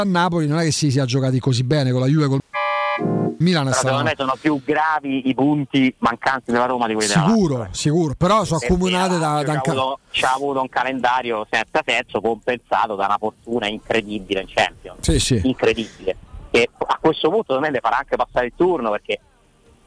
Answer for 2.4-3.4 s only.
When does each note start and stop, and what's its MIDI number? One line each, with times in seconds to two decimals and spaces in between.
2.54 2.96 74
2.54 2.96 80
2.54 2.96 83
2.54 2.96 84
2.54 2.96 86
3.00 3.26 46
3.00 3.26 51
3.00 3.26 53
3.00 3.26 54
3.00 3.26 56
3.00 3.26 65